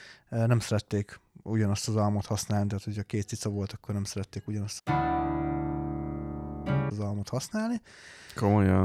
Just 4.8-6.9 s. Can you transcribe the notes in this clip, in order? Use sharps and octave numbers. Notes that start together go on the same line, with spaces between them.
E1 D2 D3 A3 E4
C#3 G3 C#4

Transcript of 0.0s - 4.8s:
nem szerették ugyanazt az almot használni, tehát hogyha két cica volt, akkor nem szerették ugyanazt